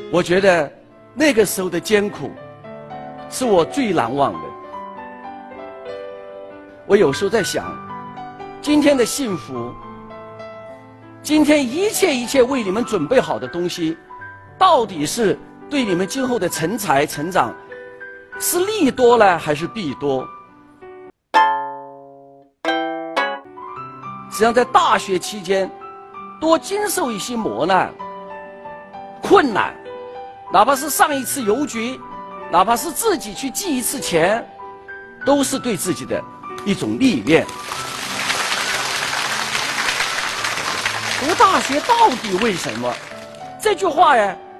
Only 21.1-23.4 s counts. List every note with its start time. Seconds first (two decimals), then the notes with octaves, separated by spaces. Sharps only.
21.34 C#3 A5 C6
22.65 E3 G5
23.16 G#3 C#4 F#4 B5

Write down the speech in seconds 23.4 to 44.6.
实际上，在大学期间多经受一些磨难、困难，哪怕是上一次邮局。哪怕是自己去寄一次钱，都是对自己的一种历练。读大学到底为什么？这句话呀，